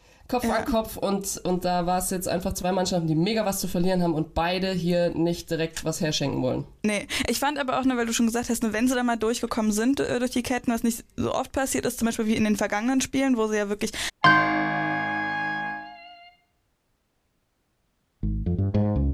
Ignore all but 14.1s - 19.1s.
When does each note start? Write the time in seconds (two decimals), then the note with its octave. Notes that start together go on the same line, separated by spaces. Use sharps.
14.24 G#1 F5 G#5 C6 G6
18.23 G#1
18.46 F2
18.58 G2
18.74 G#2
18.96 C#2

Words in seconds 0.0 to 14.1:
Kopf Ja. an Kopf und, und da war es jetzt einfach zwei Mannschaften, die mega was zu verlieren haben und beide hier nicht direkt was herschenken wollen. Nee, ich fand aber auch, ne, weil du schon gesagt hast, ne, wenn sie da mal durchgekommen sind äh, durch die Ketten, was nicht so oft passiert ist, zum Beispiel wie in den vergangenen Spielen, wo sie ja wirklich,